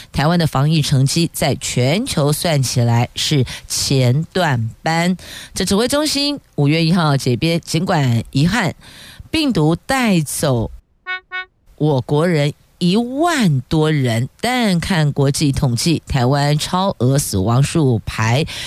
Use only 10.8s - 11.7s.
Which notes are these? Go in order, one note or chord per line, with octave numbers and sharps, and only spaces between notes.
F#4
F#4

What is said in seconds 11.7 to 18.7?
我国人一万多人，但看国际统计，台湾超额死亡数排